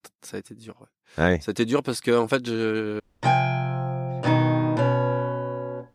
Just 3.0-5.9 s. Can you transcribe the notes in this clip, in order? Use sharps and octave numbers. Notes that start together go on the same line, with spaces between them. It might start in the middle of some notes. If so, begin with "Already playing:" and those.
C3 F3 G5 G#5
G2 B2 D3 D#3 D#4
B2 C#4